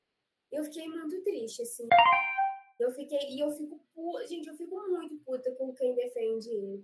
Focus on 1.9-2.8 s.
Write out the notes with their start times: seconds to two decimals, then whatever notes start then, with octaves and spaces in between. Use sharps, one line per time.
1.92 F5
1.99 A#5
2.06 C6
2.13 G5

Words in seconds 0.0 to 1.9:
eu fiquei muito triste, assim.